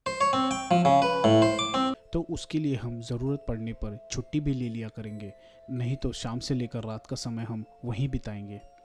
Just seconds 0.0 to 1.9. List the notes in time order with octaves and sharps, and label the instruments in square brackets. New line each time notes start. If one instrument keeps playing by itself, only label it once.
[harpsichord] C5
C#5
C4
G5
F3
C#3
B4
A2
C5
D6
C4